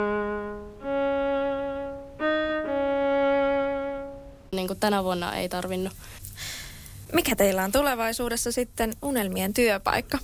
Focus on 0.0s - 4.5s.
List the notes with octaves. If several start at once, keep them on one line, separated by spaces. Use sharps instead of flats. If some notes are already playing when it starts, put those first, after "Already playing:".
Already playing: G#3
C#4
D#4
C#4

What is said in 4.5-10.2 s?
niinku tänä vuonna ei tarvinnut. Mikä teillä on tulevaisuudessa sitten unelmien työpaikka?